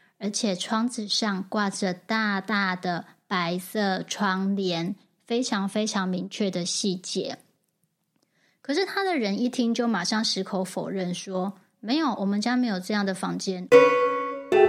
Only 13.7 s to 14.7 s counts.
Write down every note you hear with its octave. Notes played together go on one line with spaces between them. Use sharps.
C#4 B4
A3 F#4 G#4 G5